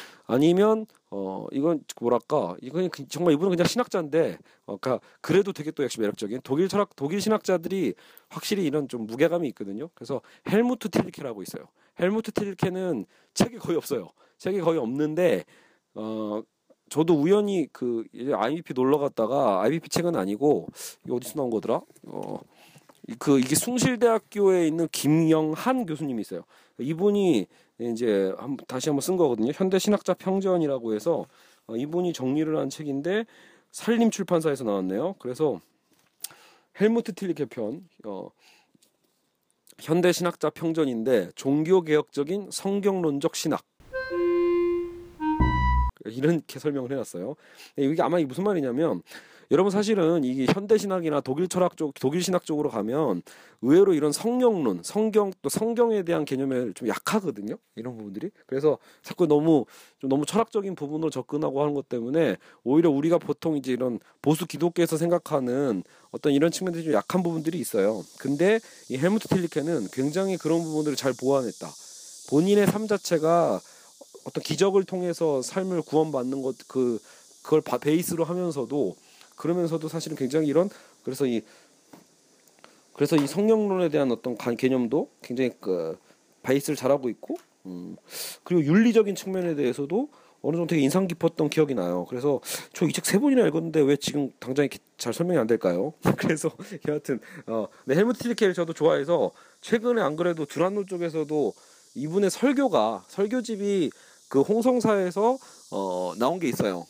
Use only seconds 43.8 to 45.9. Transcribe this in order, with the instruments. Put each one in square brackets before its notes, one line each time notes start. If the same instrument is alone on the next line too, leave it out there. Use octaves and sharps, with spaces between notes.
[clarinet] C5
F4
D#4
[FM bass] B1 [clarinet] B5